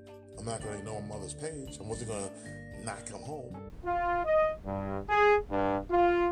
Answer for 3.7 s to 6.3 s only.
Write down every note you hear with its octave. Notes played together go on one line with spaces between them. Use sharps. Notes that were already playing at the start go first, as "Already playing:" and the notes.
F4
D#5
G2
G#4
G2
F4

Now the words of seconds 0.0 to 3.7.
I'm not to ignore my mother's page. I wasn't to not come home,